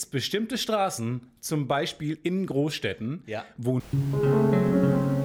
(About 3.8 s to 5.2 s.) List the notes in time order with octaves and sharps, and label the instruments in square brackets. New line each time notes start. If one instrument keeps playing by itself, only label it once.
[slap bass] C#3
[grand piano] G#3
[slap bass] C#3 [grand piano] C4
[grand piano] A3
[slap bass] F#3 [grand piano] C4
[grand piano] C#4
[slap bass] C#3
[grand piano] C4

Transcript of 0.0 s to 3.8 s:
es bestimmte Straßen, zum Beispiel in Großstädten, Ja. wo